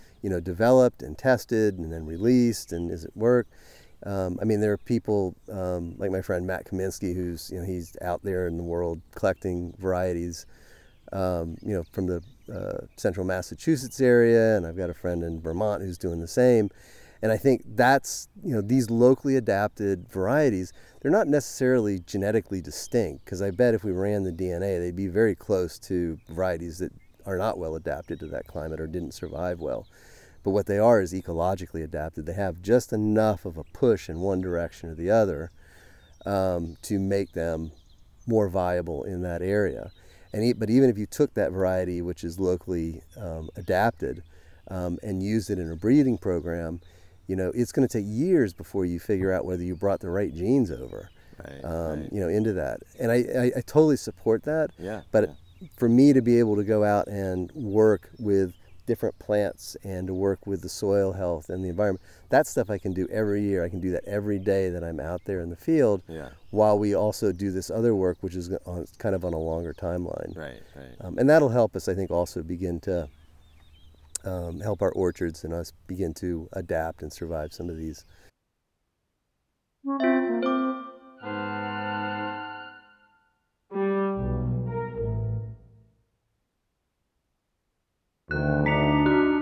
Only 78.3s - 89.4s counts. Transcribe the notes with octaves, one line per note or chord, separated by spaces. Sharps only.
C#4
C4 F4 E5
A#3
C4 C5 D6
G#2 B3 C5 F#5 A5 F6 F#6
G3
B1
A#4
A1
D2 D#3 F#6
D4 D#4 A#5 B6 C#7 F7
F#4 F#6